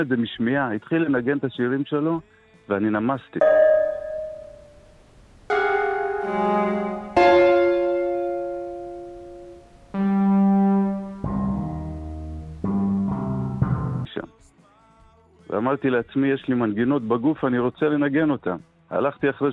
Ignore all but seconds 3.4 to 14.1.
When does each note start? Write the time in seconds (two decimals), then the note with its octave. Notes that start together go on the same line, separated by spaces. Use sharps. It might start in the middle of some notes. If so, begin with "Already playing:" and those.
3.41 D5 D#5
5.50 G4 G#4 F5 F#5
6.24 F#3 G#3
7.17 F4 C#5 F5 A5
9.94 G3
11.23 G1 C2 G2
11.52 D#2 D#3
12.64 G2 G3
13.11 D2 C3 G3
13.61 B2 D3 F3 A3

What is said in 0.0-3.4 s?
את זה משמיעה, התחיל לנגן את השירים שלו, ואני נמסתי